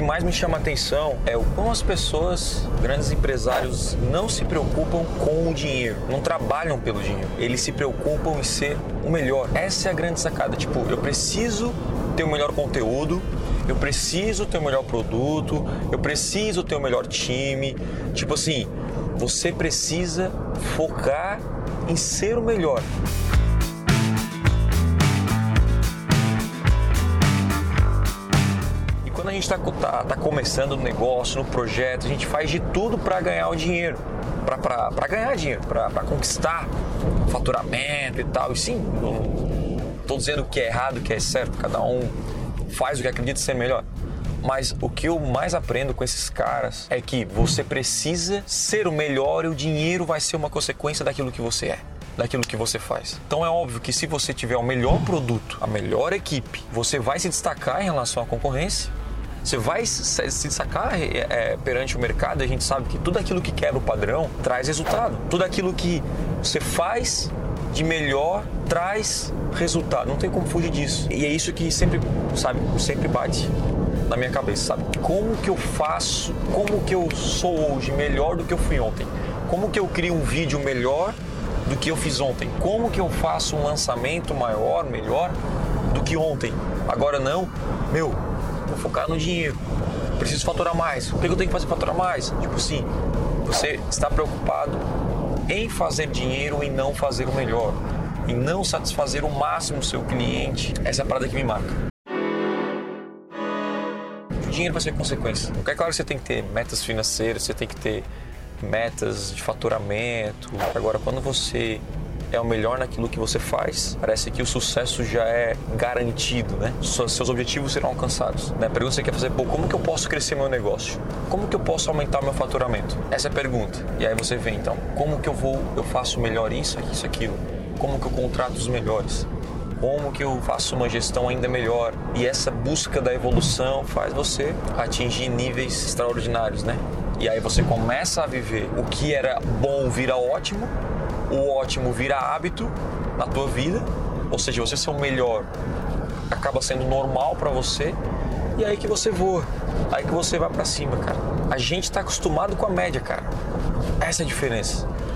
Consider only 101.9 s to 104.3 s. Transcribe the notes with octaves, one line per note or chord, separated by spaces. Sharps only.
E3 G#3 C4 D4 F#4
E3 G#3 D4 B4 C#5 D#5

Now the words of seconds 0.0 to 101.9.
mais me chama a atenção é o como as pessoas, grandes empresários, não se preocupam com o dinheiro, não trabalham pelo dinheiro. Eles se preocupam em ser o melhor. Essa é a grande sacada. Tipo, eu preciso ter o melhor conteúdo, eu preciso ter o melhor produto, eu preciso ter o melhor time. Tipo assim, você precisa focar em ser o melhor. Gente está tá, tá começando no negócio, no projeto, a gente faz de tudo para ganhar o dinheiro, para ganhar dinheiro, para conquistar faturamento e tal. E sim, não estou dizendo que é errado, que é certo, cada um faz o que acredita ser melhor. Mas o que eu mais aprendo com esses caras é que você precisa ser o melhor e o dinheiro vai ser uma consequência daquilo que você é daquilo que você faz. Então é óbvio que se você tiver o melhor produto, a melhor equipe, você vai se destacar em relação à concorrência. Você vai se destacar é, é, perante o mercado. A gente sabe que tudo aquilo que quebra o padrão traz resultado. Tudo aquilo que você faz de melhor traz resultado. Não tem como fugir disso. E é isso que sempre, sabe, sempre bate na minha cabeça, sabe? Como que eu faço, como que eu sou hoje melhor do que eu fui ontem? Como que eu crio um vídeo melhor do que eu fiz ontem? Como que eu faço um lançamento maior, melhor do que ontem? Agora não, meu, focar no dinheiro. Preciso faturar mais. O que eu tenho que fazer para faturar mais? Tipo assim, você está preocupado em fazer dinheiro e não fazer o melhor, em não satisfazer o máximo o seu cliente. Essa é a parada que me marca.